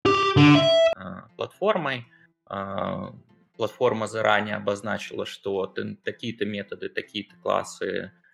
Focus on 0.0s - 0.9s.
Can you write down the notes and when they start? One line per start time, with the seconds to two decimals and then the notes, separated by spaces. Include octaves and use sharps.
0.06 G4
0.37 D3
0.55 E5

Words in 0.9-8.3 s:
а, платформой, платформа заранее обозначила, что такие-то методы, такие-то классы